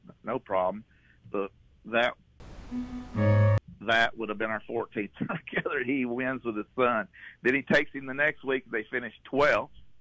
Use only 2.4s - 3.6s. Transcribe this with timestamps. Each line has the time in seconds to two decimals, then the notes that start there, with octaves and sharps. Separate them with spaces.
2.69 B3
3.14 G#2 C#5